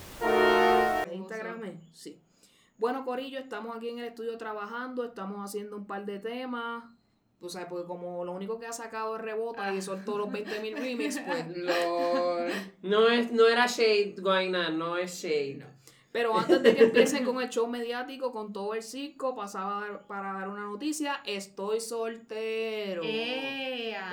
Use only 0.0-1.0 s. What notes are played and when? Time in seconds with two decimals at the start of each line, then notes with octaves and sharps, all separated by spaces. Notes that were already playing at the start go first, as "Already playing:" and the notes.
0.23 A3 D#4 F4 F#4 A4 A#4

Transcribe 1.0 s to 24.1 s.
¿Qué ¿De? Instagram es? Sí. Bueno, Corillo, estamos aquí en el estudio trabajando, estamos haciendo un par de temas. O sea, porque como lo único que ha sacado es rebota y Ah. soltó los 20.000 remix, pues No es, no era shade, Guayna, no es shade. Pero antes de que empiecen con el show mediático, con todo el circo, pasaba para dar una noticia. Estoy soltero. ¡Eh!